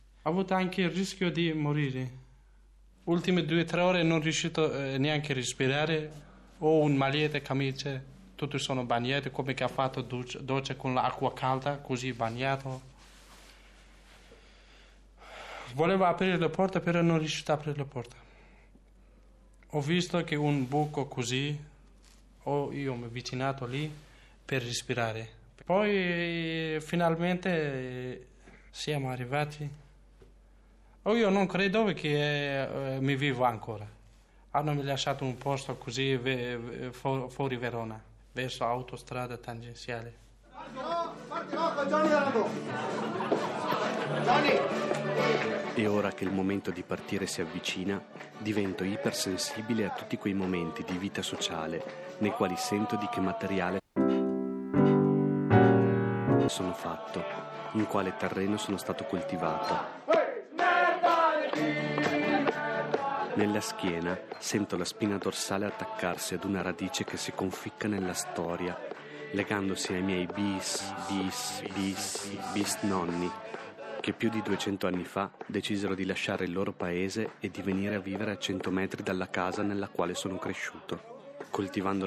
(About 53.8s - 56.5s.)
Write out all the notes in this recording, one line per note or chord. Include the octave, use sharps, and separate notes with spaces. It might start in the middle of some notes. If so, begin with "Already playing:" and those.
G3 C4 E4
D3 G3 B3
A#2 G3 A#3 C#4 F#4
B2 G#3 C#4 F4 A#4